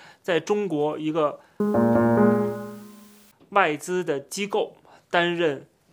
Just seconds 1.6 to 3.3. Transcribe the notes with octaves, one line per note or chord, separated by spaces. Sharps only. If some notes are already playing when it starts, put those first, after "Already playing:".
Already playing: G#3
A#2
A#2
G#3